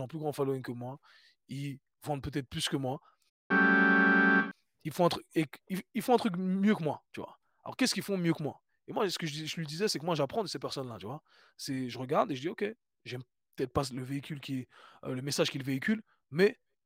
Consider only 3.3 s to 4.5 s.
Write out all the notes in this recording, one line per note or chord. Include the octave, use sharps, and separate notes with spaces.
F#3 G3 A3 C#4 G4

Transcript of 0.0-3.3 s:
un plus grand following que moi, ils vendent peut-être plus que moi,